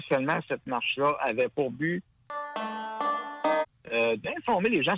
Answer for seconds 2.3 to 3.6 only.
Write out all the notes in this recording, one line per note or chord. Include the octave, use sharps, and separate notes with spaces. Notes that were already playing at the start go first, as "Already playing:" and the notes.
Already playing: D4
A3
D4
D#3 D#4